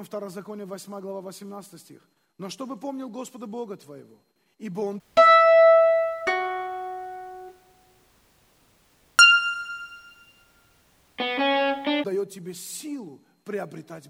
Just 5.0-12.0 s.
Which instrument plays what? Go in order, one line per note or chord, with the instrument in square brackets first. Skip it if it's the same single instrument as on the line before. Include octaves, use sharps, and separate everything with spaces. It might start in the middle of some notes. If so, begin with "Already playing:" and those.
[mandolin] E5
F#4
[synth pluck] F6
[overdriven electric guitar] B3
C#4
D4